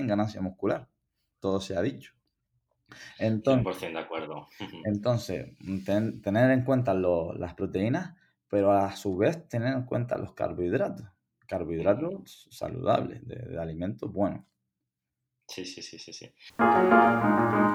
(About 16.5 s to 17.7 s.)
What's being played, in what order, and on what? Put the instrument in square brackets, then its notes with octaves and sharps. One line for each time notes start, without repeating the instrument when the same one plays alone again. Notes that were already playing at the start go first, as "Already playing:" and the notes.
[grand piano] A#3 F4 G#4
F#3
A#3 F4 G#4
A#2
G#3 D#4
A#2
G#3 D#4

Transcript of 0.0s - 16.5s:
en ganancia muscular. Todo se ha dicho. Entonces, de acuerdo. Entonces, tener en cuenta las proteínas, pero a su vez tener en cuenta los carbohidratos. Carbohidratos saludables, de, de alimentos buenos. Sí, sí, sí, sí, sí.